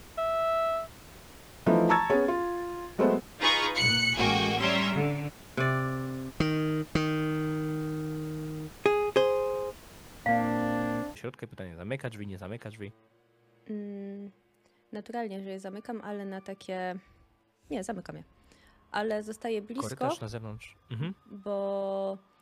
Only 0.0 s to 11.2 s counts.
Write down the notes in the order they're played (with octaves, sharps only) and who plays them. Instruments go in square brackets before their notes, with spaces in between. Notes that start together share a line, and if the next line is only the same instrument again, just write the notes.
[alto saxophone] E5
[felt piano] E3 F3 A3 D#4 E4
A5 A#5 C#6 E6 G#6 A6
B3 C#4 G#4 C#5
F4
F#3 G#3 A3 B3 A4 C5
[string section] D#4 F4 G#4 B4 A#5 C#6
A#2 F#6 C#7
A1 G#3 A#3 F#4 G5 G#5
G3 C#4 E5 A#5 C6
D3
[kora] C3 D5
[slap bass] D#3
D#3
[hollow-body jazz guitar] G#4
G#4 C5
[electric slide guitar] A#2 A#3 [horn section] C4 D4 [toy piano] F5